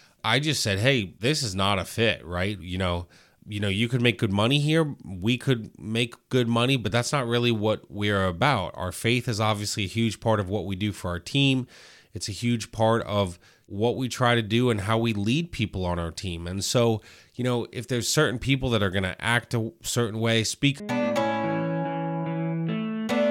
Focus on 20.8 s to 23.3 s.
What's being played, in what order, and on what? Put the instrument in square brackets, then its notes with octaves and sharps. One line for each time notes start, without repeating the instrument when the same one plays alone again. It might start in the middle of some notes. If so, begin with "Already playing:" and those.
Already playing: [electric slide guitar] G#3
[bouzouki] B3 D4
[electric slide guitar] A2
[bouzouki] C#4 E4
[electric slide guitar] E3
E3
E3
A3
[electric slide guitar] A3 [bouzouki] B3 D4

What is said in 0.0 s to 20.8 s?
I just said, "Hey, this is not a fit, right? You know, you know, you could make good money here. We could make good money, but that's not really what we're about. Our faith is obviously a huge part of what we do for our team. It's a huge part of what we try to do and how we lead people on our team. And so, you know, if there's certain people that are going to act a certain way, speak